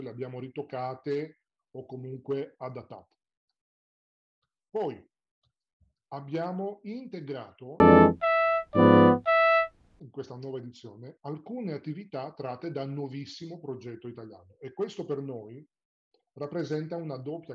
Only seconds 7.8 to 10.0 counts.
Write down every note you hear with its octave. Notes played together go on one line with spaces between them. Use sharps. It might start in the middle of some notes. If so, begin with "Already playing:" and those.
Already playing: F2 E3 G#3 D4 A4 D5
E5
G#2 F3 B3 D5
E5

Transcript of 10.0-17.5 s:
in questa nuova edizione alcune attività tratte dal nuovissimo progetto italiano e questo per noi rappresenta una doppia